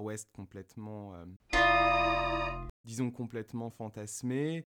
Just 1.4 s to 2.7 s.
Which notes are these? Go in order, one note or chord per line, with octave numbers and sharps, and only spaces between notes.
F1 E4 F4 D5 A#5 D#6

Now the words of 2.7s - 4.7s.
disons, complètement fantasmé.